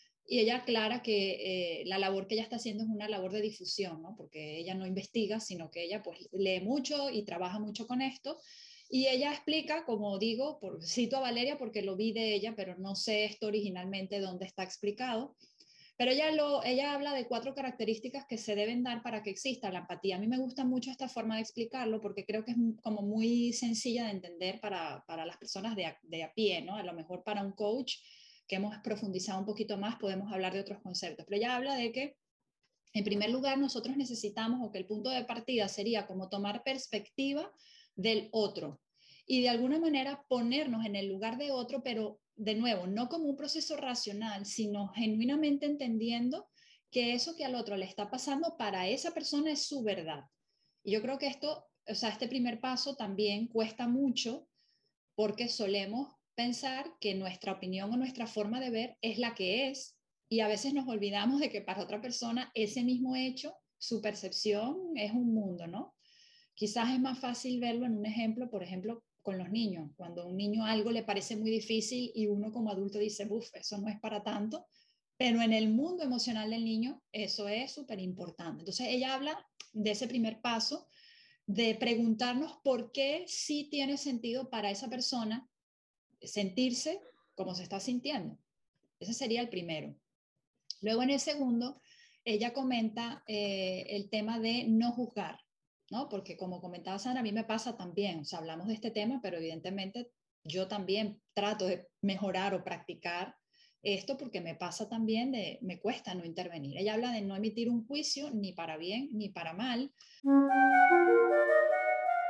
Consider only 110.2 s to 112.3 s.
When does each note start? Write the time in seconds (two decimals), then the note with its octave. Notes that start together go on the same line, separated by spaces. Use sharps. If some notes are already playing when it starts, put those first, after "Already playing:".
110.24 C#4
110.49 G5
110.72 F#5
110.90 F4
111.07 A#4
111.30 D5
111.48 D#5
111.71 F#5
112.06 F5